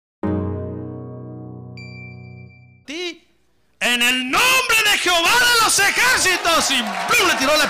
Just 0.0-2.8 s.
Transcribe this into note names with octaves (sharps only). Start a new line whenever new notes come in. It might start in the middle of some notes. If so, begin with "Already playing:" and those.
F#2 B2 F#3 G#3 D#4
D7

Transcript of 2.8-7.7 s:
ti en el nombre de Jehová de los ejércitos. Y ¡plum! le tiró la